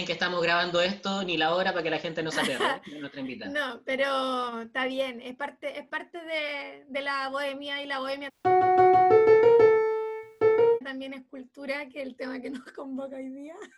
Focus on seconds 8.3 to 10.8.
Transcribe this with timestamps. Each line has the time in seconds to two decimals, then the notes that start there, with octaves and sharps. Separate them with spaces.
8.45 F#4
8.61 F#4
8.78 F#4
8.93 F#4
9.10 A4
9.27 A4
9.43 A#4
9.59 A4
10.41 A4
10.58 A#4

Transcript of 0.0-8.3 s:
que estamos grabando esto, ni la hora para que la gente no se pierda nuestra invitada. No, pero está bien, es parte, es parte de, de, la bohemia y la bohemia